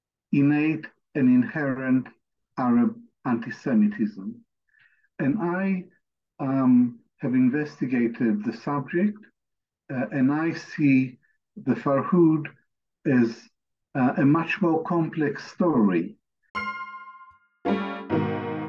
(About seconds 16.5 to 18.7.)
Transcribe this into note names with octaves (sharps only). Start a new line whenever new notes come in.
C6 F6 C7
G3 A3 C#4 F4
G#2 B2 D#3 A#3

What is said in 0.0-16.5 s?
innate and inherent Arab anti Semitism. And I um, have investigated the subject, uh, and I see the Farhud as uh, a much more complex story.